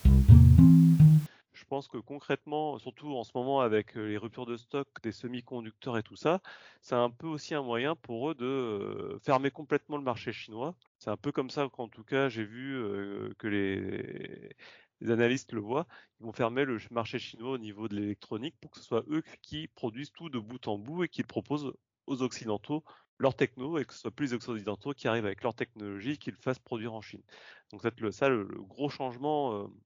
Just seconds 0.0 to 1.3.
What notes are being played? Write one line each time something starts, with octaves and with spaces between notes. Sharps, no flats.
C2
E2 A2 C3 A#3
E3 C4
D#3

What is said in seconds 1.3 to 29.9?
Je pense que concrètement, surtout en ce moment avec euh, les ruptures de stock des semi-conducteurs et tout ça, c'est un peu aussi un moyen pour eux de euh, fermer complètement le marché chinois. C'est un peu comme ça qu'en tout cas j'ai vu euh, que les, les analystes le voient. Ils vont fermer le marché chinois au niveau de l'électronique pour que ce soit eux qui produisent tout de bout en bout et qu'ils proposent aux occidentaux leur techno et que ce soit plus les occidentaux qui arrivent avec leur technologie qu'ils fassent produire en Chine. Donc c'est le, ça le, gros changement euh,